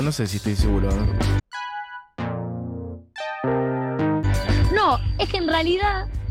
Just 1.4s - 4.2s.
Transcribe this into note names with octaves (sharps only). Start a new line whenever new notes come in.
G#5 B5 F#6
F2 A#2
D#5 G5 A5
C3 A#4
G#2 D#3 D#4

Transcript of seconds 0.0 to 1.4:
no sé si estoy seguro.